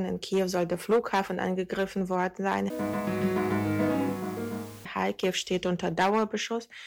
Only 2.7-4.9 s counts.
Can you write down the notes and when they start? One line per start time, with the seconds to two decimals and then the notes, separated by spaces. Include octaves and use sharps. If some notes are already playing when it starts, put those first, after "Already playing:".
Already playing: B3 D#4
2.79 G#2
2.93 G#2
3.07 F#3
3.21 F#3
3.36 G#2
3.50 G#2
3.65 D#3
3.79 G#2 B3 D#4
3.90 F#3 C#4
4.00 B3
4.08 F#3
4.22 G#2
4.37 A#3
4.51 G#2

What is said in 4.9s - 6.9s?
Kharkiv steht unter Dauerbeschuss.